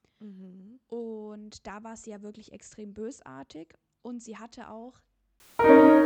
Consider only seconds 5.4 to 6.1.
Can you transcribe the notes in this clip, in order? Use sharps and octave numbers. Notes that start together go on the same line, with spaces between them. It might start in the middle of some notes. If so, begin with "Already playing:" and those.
C#4 D#4 A#4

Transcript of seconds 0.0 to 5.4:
Mhm. Und da war sie ja wirklich extrem bösartig. Und sie hatte auch